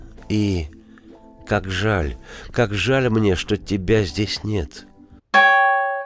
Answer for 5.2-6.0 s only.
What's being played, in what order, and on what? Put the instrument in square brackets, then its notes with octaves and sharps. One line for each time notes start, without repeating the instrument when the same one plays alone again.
[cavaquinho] C#5 G5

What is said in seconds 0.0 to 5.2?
И как жаль, как жаль мне, что тебя здесь нет.